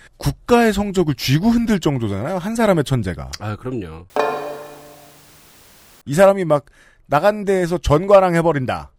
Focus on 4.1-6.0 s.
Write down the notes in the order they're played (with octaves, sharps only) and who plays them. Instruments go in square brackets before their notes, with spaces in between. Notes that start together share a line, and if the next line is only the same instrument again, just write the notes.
[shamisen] D3 F4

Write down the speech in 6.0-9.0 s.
이 사람이 막 나간 데에서 전과랑 해버린다.